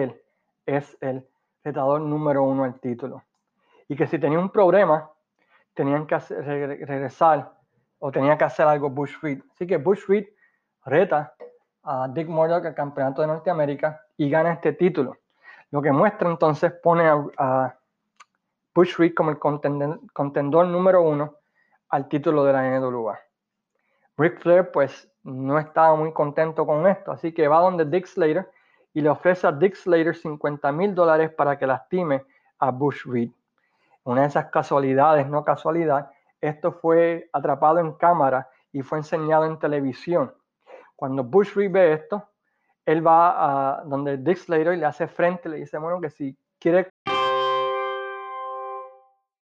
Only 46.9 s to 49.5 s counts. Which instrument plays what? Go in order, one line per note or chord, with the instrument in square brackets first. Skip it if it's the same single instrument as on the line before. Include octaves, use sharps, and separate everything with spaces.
[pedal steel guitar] G4 C5